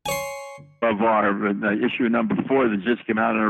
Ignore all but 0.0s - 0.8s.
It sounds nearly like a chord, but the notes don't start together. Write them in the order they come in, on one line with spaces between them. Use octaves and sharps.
G#5 C#5 C6